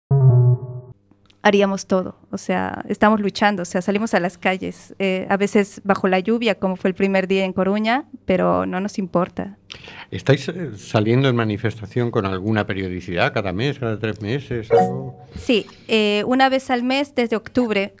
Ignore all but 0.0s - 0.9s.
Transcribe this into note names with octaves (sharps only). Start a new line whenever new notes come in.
C#3
C3
B2